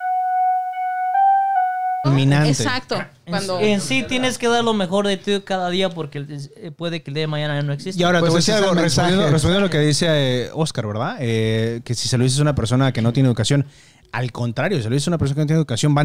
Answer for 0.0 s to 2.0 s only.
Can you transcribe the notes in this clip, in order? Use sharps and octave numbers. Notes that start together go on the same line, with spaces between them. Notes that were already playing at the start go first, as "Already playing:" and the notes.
Already playing: F#5
F#5
G5
F#5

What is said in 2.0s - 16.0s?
fulminante. Exacto. En, Cuando en sí tienes que dar lo mejor de ti cada día porque eh, puede que el día de mañana ya no exista. Y ahora Pues te voy a decir algo, respondiendo, respondiendo a lo que dice eh, Oscar, ¿verdad? Eh, que si se lo dices a una persona que no tiene educación, al contrario, si se lo dices a una persona que no tiene educación, va a